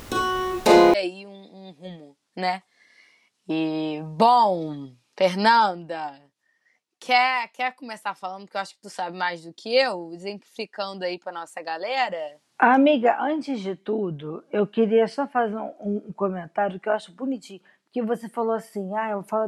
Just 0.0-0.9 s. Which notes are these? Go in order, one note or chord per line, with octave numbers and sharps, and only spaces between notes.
F#4
F3 G#3 B3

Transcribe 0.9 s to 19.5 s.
aí um, um rumo, né? E bom, Fernanda, quer, quer começar falando que eu acho que tu sabe mais do que eu, exemplificando aí para nossa galera? Amiga, antes de tudo, eu queria só fazer um, um comentário que eu acho bonitinho. Que você falou assim, ah, eu falo